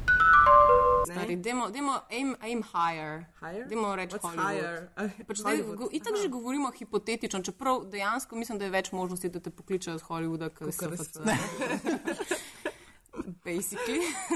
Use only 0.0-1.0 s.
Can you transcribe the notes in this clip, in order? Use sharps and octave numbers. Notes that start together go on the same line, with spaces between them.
F#6
E6
D6
D5 C6
B4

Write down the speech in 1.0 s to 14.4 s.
stari, demo, demo aim, aim higher. Higher? Demo reči higher? Pač zdaj, go, itak aha. že govorimo hipotetično, čeprav dejansko mislim, da je več možnosti, da te pokličejo z Hollywooda, kot SFC. Basically.